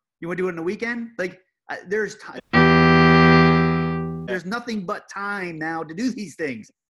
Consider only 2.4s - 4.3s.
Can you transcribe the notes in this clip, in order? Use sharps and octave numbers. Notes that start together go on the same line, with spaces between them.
E2 G4